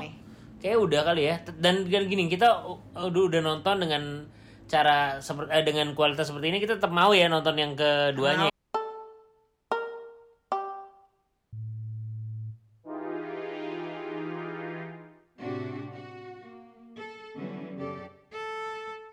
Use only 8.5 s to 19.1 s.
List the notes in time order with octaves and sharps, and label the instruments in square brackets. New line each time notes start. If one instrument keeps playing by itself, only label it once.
[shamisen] A4
A#4
G4
[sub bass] A2
[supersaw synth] E3 D#4 F4 G4 G#4
[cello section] A2 C3 C4 D4 F#4 G4
F#4
A#3
A4
D3 E3 F#3 G3 B3 C#4
F#2 C#3 G4 A4 D5
[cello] A4